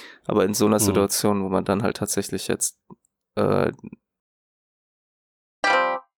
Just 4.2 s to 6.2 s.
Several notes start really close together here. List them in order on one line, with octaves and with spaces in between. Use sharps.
G4 G3 F3 C4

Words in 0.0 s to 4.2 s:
Aber in so einer mhm. Situation, wo man dann halt tatsächlich jetzt äh,